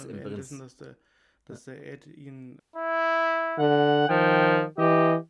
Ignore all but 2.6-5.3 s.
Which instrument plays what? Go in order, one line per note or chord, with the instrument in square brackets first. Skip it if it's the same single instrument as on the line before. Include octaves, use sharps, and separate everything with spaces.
[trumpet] E4
[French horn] D3 [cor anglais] F#5
[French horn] D#3 [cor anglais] F3 [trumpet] G5
[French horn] E3 [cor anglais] G4 [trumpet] D#5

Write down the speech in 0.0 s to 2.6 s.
Und im währenddessen, Prinzip dass der, dass der Ed ihnen